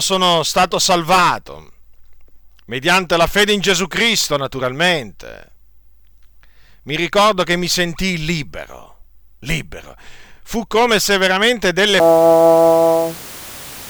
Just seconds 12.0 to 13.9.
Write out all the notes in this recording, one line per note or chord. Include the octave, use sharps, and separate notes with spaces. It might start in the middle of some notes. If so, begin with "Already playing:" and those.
Already playing: E3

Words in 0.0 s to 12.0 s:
sono stato salvato, mediante la fede in Gesù Cristo naturalmente, mi ricordo che mi sentii libero, libero fu come se veramente delle